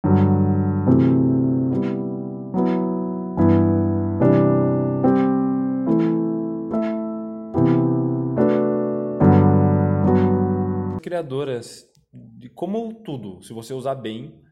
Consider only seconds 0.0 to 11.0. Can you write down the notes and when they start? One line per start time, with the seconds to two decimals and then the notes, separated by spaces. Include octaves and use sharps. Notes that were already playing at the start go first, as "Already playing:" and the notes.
0.04 G2 D3 F#3
0.87 C3 E3 A3 C4 F#4
1.71 G3 B3 E4
2.54 F#3 B3 E4
3.37 G2 E3 B3 E4
4.20 C3 E3 G3 D4
5.03 G3 C4 G4
5.86 E3 A3 E4
6.71 A3 E4 A4 E5
7.54 C3 E3 B3 E4 G4
8.36 A3 D4 F#4 B4
9.20 G2 D3 F#3 B3 D4
10.03 G2 F#3 B3 F#4